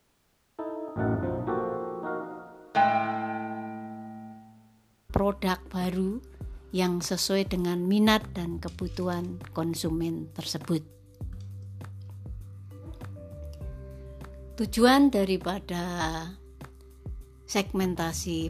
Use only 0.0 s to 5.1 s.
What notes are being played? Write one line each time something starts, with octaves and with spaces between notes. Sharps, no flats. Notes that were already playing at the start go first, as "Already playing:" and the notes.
D#4 E4 A4
A1 F#2 A2 D#4 F#5 A5
B1 F3 D#4
F3 A#3 F#4 G4 A4
D#4 F#4 A#4 F5
A2 G#3 G5